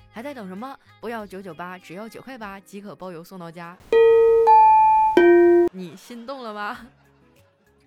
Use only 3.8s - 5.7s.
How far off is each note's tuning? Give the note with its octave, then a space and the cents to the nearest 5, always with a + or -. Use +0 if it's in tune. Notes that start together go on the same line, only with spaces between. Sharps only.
A#4 -40
A5 -15
F4 -10